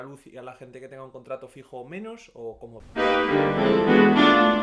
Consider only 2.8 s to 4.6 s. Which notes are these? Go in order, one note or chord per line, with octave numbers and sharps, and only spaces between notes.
A#3 D#4 G4 B4
D3 G3 A#3
F3 G#3 C4 E4 A4
E3 G#3 B3 D4 F#4
A3 D4 F4